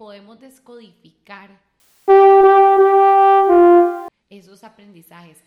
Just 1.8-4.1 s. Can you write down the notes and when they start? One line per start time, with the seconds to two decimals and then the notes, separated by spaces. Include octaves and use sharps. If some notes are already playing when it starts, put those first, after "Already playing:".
2.09 G4
2.44 G4
2.78 G4
3.49 F4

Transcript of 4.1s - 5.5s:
esos aprendizajes.